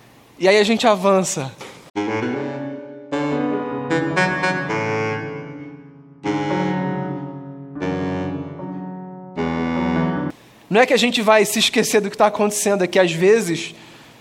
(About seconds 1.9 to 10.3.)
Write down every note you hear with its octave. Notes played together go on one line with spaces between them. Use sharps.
G#2
A2
B2
C#3 D4
D3 C#4
B3
G#3
C#3
D3 E3
E3
F#3
D3
F#3
C#3
A2
G#2 D3
F#3
C#3
D3
F#2 E3
C#3
D3
F#3
E2 G#3
G#3
F#3
E3
D3